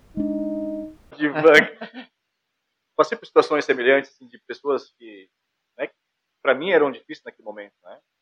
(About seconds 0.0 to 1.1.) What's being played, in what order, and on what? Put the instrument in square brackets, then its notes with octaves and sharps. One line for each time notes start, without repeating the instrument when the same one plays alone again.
[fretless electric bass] G#3 D4 [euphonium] D#4